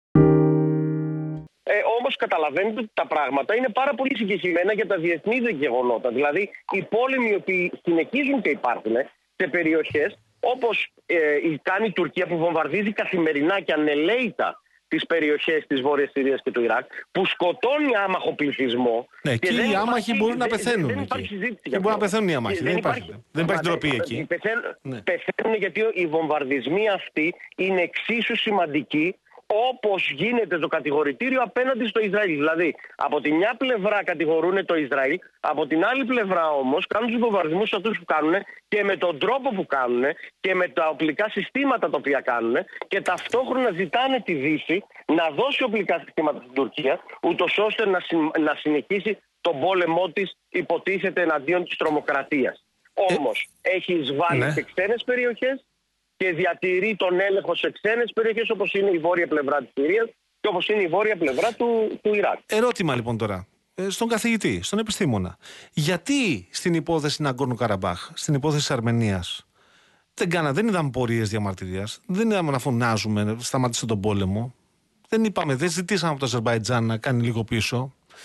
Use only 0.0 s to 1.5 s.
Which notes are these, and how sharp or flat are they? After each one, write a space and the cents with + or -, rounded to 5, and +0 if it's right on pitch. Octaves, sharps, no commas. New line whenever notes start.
D#3 +0 C#4 +0 G4 +0